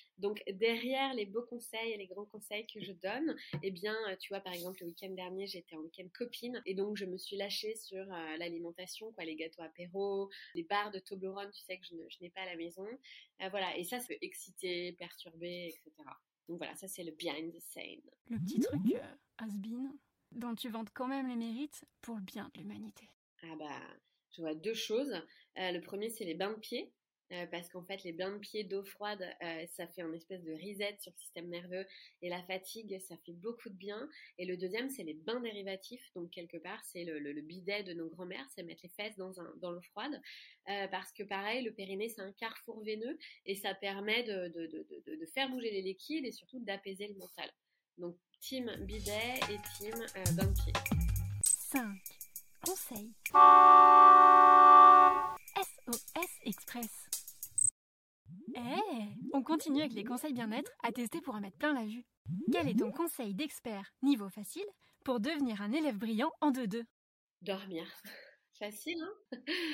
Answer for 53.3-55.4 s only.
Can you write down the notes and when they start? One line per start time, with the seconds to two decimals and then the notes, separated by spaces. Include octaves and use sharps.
53.34 D4 F#4 G4